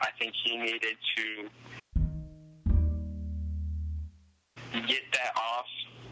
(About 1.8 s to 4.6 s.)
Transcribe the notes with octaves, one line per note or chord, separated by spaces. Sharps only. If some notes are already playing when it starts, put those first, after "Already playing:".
D#3
D#2 G3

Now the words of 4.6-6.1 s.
get that off